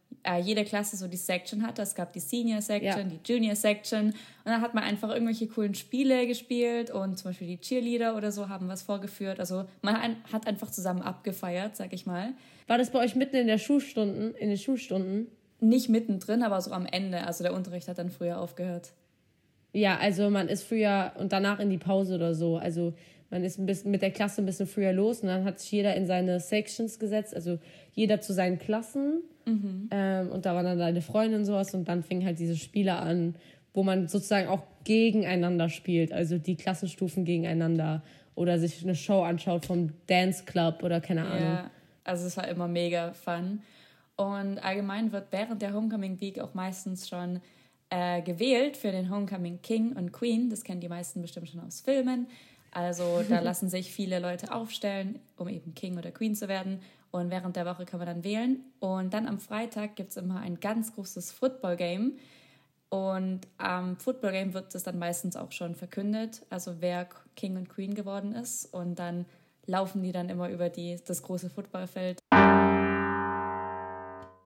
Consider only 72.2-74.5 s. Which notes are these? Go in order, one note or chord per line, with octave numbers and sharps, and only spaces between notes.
F#2 G3